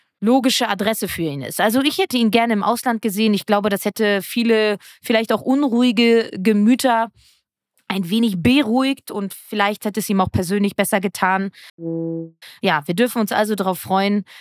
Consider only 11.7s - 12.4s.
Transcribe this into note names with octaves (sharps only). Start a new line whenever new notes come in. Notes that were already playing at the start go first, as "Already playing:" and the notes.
E3